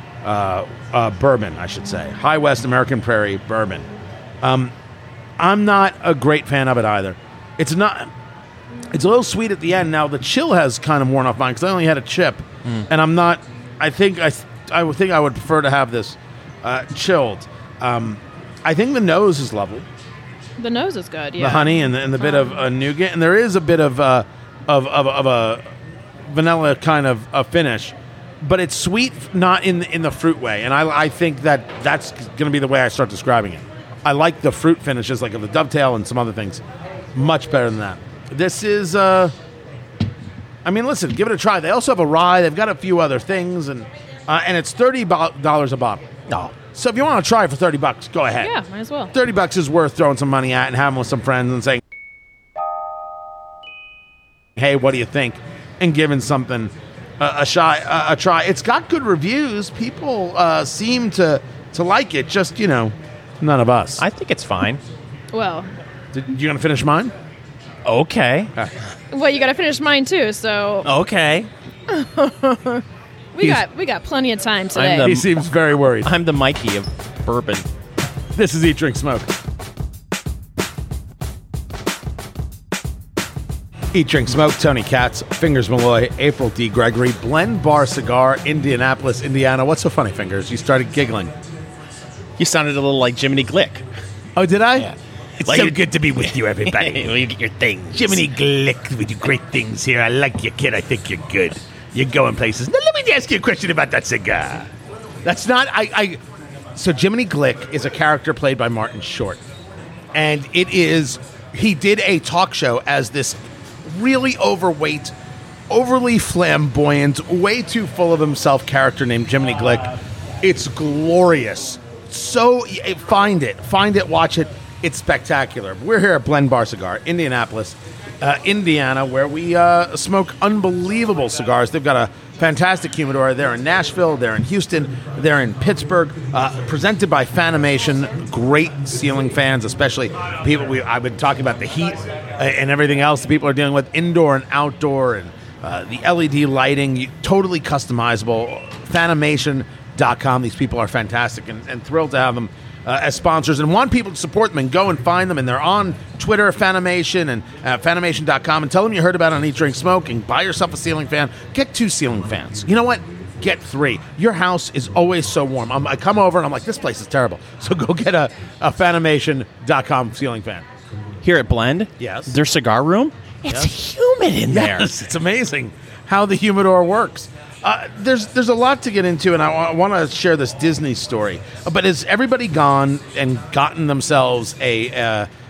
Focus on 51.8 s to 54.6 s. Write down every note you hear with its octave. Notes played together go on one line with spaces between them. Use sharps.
C#7
D#5 F5 G5 A5 D#6
D#7 F#7